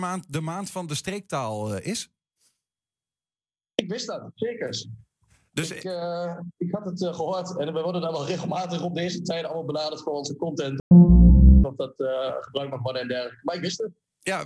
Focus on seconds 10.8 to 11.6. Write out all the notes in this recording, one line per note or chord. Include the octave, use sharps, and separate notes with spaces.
F3
A#1
C2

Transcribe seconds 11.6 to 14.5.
of dat gebruikt mag worden en dergelijke. Maar ik wist het. Ja,